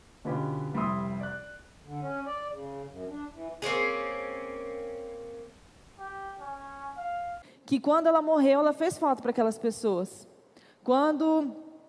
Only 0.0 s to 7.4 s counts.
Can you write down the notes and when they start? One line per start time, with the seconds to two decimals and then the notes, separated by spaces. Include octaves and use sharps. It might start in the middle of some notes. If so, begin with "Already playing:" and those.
0.24 B2 D3 B3 C#4 F4 G4
0.74 F1 G3 E4 C6 D#6
1.20 D5 F#6
1.85 D3
2.01 C#4
2.26 D5
2.52 C#3
2.89 F#2
3.08 D4
3.33 E3
3.62 A#3 C4 C#4 G#4
5.99 G4
6.41 C#4
6.97 F5